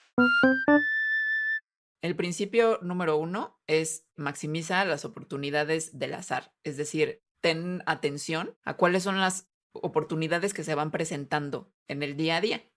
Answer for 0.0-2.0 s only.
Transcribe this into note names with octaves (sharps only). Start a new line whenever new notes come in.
B3 F6
C4 G6
D4 A6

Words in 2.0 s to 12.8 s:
El principio número uno es maximiza las oportunidades del azar, es decir, ten atención a cuáles son las oportunidades que se van presentando en el día a día.